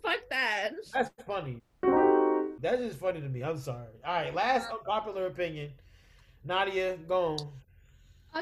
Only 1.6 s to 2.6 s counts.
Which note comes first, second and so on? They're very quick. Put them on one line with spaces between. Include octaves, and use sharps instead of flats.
F#4 C4 D#4 G4 A4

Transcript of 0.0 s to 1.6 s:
Fuck that. that's funny.